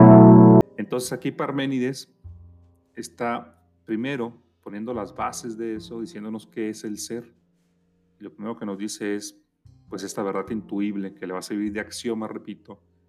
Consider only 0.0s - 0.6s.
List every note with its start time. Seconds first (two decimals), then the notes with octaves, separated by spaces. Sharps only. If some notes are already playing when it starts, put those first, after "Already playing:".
Already playing: B2 F#3 A3 E4